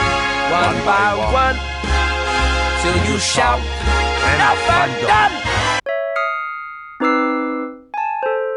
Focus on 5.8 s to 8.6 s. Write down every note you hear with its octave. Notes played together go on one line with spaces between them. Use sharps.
C#5 E5
D#6 F6 C7 C#7
C4 D#4 B4 D6 E6 C7
G#5 A5
A4 C5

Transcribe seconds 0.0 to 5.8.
one by one, till you shout, enough and done.